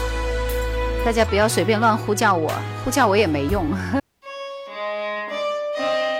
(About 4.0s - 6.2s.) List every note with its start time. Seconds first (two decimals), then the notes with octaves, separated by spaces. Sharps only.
4.24 C#5
4.69 G#3
5.29 D5
5.74 C4 D#5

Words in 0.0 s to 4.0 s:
大家不要随便乱呼叫我，呼叫我也没用，